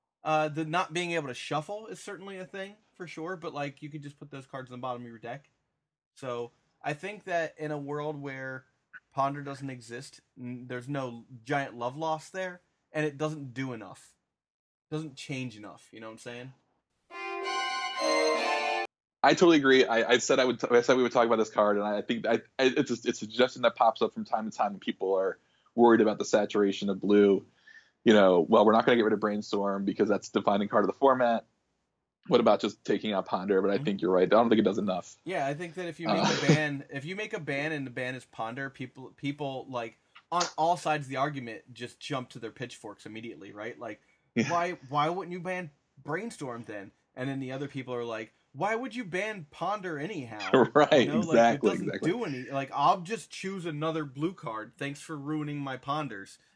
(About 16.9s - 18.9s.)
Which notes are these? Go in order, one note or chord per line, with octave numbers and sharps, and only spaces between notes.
F4 G4
F#5 G5 C6 F#6
A#3 D#4 C#5 E5 C6 C7
F4 A4 D5 F#5 G5 A5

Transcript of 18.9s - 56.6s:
I totally agree. I, I said I would. I said we would talk about this card, and I think I, I, it's a, it's a suggestion that pops up from time to time when people are worried about the saturation of blue. You know, well, we're not going to get rid of brainstorm because that's the defining card of the format. What about just taking out ponder? But I Mhm. think you're right. I don't think it does enough. Yeah, I think that if you make Uh. a ban, if you make a ban and the ban is ponder, people people like on all sides of the argument just jump to their pitchforks immediately, right? Like, Yeah. why why wouldn't you ban brainstorm then? And then the other people are like, why would you ban ponder anyhow? right? You know, like, exactly. it doesn't exactly. do any. Like, I'll just choose another blue card. Thanks for ruining my ponders.